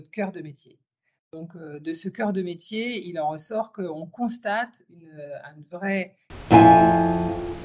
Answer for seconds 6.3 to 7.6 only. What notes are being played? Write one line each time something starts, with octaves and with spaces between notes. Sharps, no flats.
F2 E4 F4 G5 G#5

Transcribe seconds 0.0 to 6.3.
cœur de métier. Donc, de ce cœur de métier, il en ressort qu'on constate une, vraie